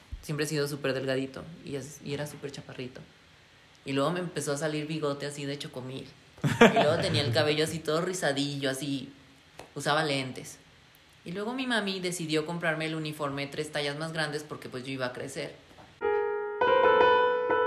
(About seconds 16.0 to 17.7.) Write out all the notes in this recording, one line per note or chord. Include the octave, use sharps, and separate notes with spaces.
G#4 A#4
B4
A#4 C5
A4 B4
A4 B4
A4 B4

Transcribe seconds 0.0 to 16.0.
siempre he sido súper delgadito y, era súper chaparrito. Y luego me empezó a salir bigote así de chocomil. Y luego tenía el cabello así todo rizadillo, así, usaba lentes. Y luego mi mami decidió comprarme el uniforme tres tallas más grandes porque pues yo iba a crecer.